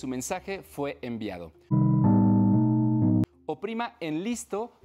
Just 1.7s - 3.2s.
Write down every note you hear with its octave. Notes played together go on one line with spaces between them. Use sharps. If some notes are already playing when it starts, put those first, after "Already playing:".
Already playing: C3 D#3 G3 D#4 B5
A2 G3 B3 D#4 A5
B2 A3 D#4
A2 F#3 B3 D#4